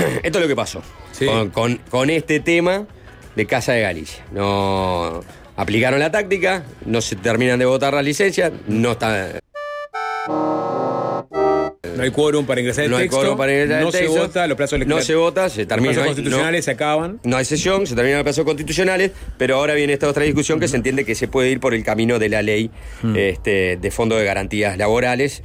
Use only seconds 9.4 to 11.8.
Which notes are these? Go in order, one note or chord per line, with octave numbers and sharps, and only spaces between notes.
D5
A4 F#5 G5
A#2 D#3 F#3 D#4
C3
D2 D#3 D#4 G4 E5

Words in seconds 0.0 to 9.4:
esto es lo que pasó Sí. con, con- con este tema de Casa de Galicia. No aplicaron la táctica, no se terminan de votar las licencias, no está.